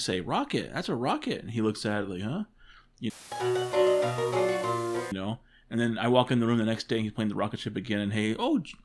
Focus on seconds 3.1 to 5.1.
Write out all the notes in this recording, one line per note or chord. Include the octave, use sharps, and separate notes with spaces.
G#5
B2 F#5
F#5
F#3 D4 F4
D#5
B2 F5
A#4
F#3 D4 F4 G#4
F#4
A#2 F4
F3 B3